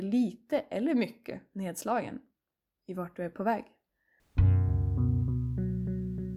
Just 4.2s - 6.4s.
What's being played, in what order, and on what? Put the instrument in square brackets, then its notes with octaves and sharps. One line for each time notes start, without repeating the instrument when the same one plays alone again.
[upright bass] F#2 [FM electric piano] B2
[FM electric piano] C#2
B2
B2
F#3
F#3
F#3